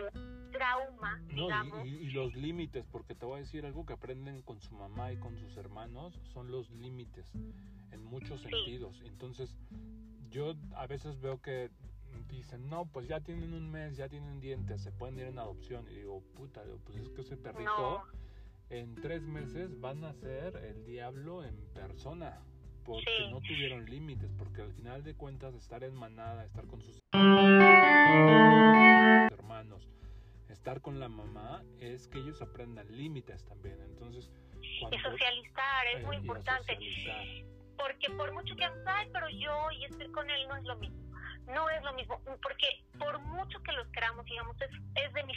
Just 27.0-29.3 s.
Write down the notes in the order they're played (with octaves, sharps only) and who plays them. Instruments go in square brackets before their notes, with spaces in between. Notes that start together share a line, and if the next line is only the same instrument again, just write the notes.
[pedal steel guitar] G3
G3
F#4
D4
D#3
A3
A3
F#4
A3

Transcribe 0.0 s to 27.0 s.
trauma, digamos. Y, los límites, porque te voy a decir algo que aprenden con su mamá y con sus hermanos, son los límites en muchos sentidos. Entonces, yo a veces veo que dicen, no, pues ya tienen un mes, ya tienen dientes, se pueden ir en adopción. Y digo, puta, pues es que ese perrito en tres meses van a ser el diablo en persona. Porque no tuvieron límites, porque al final de cuentas estar en manada, estar con sus